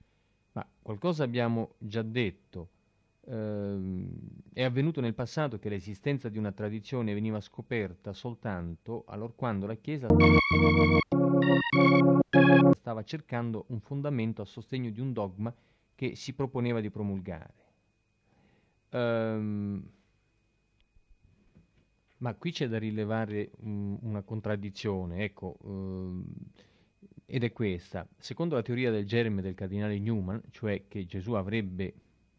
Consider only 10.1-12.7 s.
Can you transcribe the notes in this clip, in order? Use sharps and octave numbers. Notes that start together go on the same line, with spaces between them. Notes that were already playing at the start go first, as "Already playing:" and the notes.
Already playing: F2 D#3 A#3
C#6
F2 D#3 A#3
C#3 F3 C#4
A#5
C#3 F3 C#4 C#6
C#3 F3 C#4 G#5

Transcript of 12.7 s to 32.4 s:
stava cercando un fondamento a sostegno di un dogma che si proponeva di promulgare. Um, ma qui c'è da rilevare um, una contraddizione, ecco, um, ed è questa. Secondo la teoria del germe del cardinale Newman, cioè che Gesù avrebbe